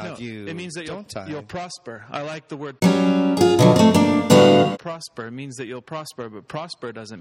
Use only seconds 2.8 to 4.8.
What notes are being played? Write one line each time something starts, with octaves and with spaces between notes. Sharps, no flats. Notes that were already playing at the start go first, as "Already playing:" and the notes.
F#3 G3 C#4
F4 G#4
B2 D3 F#3
A3 C4
A#3 D4
A2 D3 G3 B3 F#4 F5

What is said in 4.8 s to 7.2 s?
prosper. It means that you'll prosper, but prosper doesn't